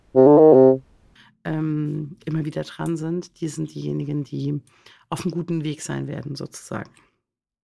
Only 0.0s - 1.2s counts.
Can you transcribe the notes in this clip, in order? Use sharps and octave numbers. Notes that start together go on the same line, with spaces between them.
C3
D3
D#3
C3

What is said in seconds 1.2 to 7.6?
ähm, immer wieder dran sind, die sind diejenigen, die auf einem guten Weg sein werden, sozusagen.